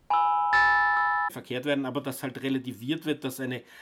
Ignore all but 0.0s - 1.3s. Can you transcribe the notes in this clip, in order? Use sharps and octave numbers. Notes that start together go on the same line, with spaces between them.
G#5 B5 E6
G#5 B5 E6 A6
B5 E6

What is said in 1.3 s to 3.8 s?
verkehrt werden, aber dass halt relativiert wird, dass eine